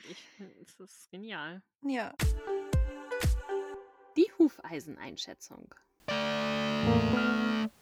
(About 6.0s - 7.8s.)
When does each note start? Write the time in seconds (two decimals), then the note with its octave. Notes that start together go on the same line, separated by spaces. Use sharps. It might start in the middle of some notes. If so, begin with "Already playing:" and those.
6.09 A3 D5
6.83 E2 A2 A#3
7.13 B3 F6